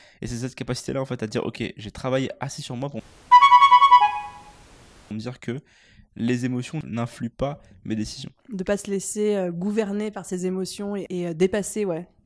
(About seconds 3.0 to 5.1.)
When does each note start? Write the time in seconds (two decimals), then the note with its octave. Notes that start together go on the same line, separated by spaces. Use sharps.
3.31 B5
3.41 C#6
3.51 B5
3.61 C#6
3.71 B5
3.81 C#6
3.91 B5
4.01 G#5